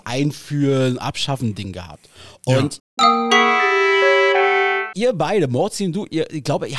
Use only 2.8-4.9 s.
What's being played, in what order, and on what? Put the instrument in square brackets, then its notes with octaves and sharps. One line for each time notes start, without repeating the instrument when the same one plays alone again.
[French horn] A#3 [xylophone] F5 D#6 E6 [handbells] G5
[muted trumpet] E4 [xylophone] G#4 C#6 B6 [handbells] F#5 D#6
[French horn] G4 [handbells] A6
[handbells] C#5
[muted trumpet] A3 [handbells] F#5 G5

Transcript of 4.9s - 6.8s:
ihr beide, Morzi und du, ihr, ich glaube, ihr